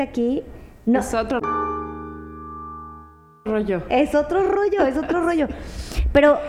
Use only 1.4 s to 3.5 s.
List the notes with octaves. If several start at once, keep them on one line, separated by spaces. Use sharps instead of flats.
D#2 G#4 A5 D6 F#6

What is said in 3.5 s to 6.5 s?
rollo. es otro rollo, es otro rollo. Pero,